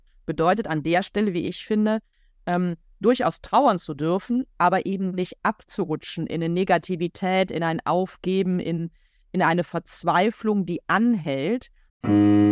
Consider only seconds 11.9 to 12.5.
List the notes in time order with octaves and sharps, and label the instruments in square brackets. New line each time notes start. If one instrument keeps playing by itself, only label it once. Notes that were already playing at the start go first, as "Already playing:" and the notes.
[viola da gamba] G#2